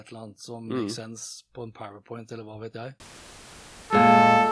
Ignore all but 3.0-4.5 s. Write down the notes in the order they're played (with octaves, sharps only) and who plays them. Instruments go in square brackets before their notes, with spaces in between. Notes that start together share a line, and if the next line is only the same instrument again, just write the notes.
[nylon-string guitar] A#2 G#3 [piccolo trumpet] A4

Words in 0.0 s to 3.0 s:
et eller annet som Mm. makes sense på en powerpoint, eller hva vet jeg.